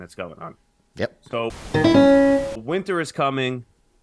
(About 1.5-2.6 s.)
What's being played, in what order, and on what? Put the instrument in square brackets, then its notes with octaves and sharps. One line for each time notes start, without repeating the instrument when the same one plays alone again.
[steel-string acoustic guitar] D#3
E4
C#4